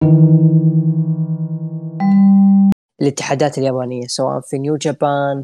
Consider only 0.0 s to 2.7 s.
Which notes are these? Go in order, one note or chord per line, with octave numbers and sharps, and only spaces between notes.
D#3 E3
G3